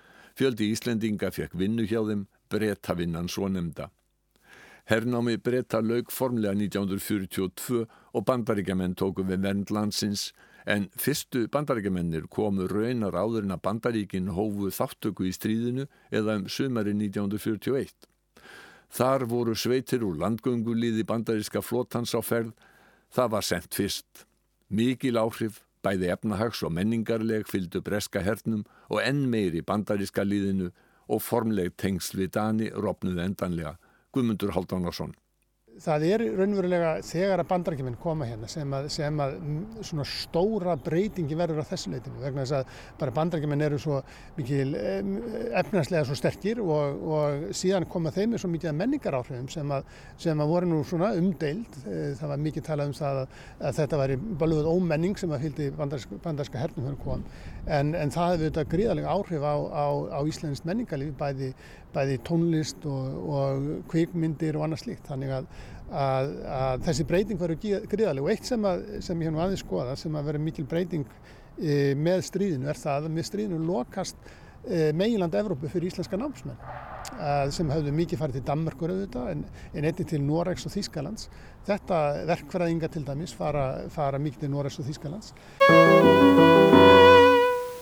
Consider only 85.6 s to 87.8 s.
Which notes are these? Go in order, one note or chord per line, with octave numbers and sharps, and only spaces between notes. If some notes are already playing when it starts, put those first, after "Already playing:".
Already playing: C#5
E3
G3
F#2 B4
C#4
E3 B4
G3
F#2 B4
C#4